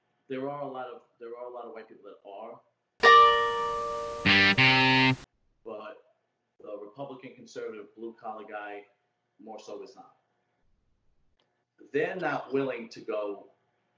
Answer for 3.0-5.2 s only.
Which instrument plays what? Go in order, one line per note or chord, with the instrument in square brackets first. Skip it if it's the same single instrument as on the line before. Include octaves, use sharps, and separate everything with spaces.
[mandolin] A#4 D5 A#5
[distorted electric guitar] G2 G3
C3